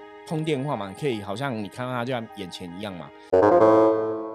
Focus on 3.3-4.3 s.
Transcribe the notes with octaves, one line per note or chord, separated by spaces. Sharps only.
F#2
G#2
F3
A2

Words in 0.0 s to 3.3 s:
通电话嘛，可以好像你看到它就在眼前一样嘛，